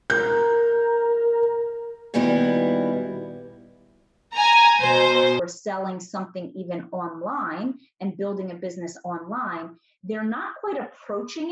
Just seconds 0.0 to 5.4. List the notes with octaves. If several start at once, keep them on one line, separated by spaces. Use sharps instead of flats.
A#4 G6
A#2 D#3 G3 B3 E4 F#4
G#5 A#5
B2 C5